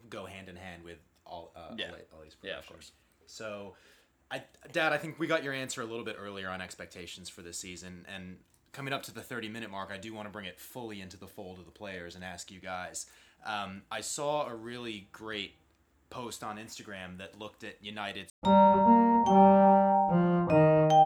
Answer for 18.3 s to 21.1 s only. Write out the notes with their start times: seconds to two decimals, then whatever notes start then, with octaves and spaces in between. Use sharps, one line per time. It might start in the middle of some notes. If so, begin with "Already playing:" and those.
18.44 G3 A#5
18.86 A#3
19.26 G3 G5
20.09 F3
20.49 D#3 D#5
20.90 G5